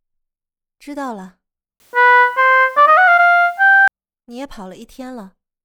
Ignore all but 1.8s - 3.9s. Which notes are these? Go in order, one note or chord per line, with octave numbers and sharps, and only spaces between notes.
B4
C5
D5
D#5
F#5
F5
F5
G5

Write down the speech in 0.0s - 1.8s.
知道了，